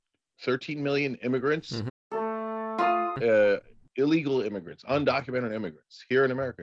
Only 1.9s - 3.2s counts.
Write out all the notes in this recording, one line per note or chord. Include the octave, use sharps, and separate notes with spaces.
A3 A4
F4 F5 D#6